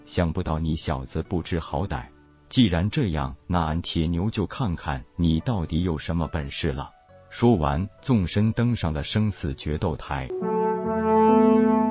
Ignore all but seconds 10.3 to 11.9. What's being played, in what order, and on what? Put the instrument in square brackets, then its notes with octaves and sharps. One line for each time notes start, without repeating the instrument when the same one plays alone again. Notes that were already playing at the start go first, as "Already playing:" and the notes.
Already playing: [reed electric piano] F#4
[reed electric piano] F#3 [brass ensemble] A3
[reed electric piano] E2 [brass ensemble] A3
[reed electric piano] B3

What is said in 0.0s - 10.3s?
想不到你小子不知好歹。既然这样，那俺铁牛就看看你到底有什么本事了。”说完，纵身登上了生死决斗台。